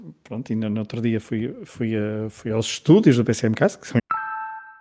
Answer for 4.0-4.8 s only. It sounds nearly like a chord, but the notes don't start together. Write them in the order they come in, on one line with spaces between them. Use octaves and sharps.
E6 A5 G6